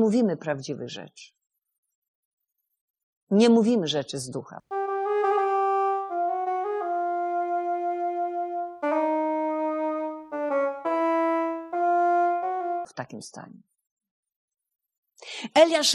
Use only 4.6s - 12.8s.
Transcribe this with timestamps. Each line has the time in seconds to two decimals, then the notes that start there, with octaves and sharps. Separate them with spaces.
4.71 G4
4.88 G4
5.06 G#4
5.23 G4
5.31 G#4
5.38 G4
6.10 F4
6.28 F#4
6.46 F#4
6.64 G#4
6.81 F4
8.82 D4
8.92 D#4
10.32 D4
10.50 C#4
10.85 E4
11.73 F4
12.42 F#4
12.60 F4